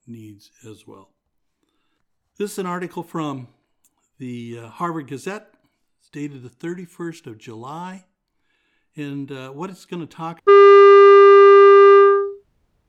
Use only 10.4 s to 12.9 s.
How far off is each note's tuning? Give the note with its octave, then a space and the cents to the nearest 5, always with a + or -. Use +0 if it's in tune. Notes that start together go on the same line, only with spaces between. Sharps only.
G4 +30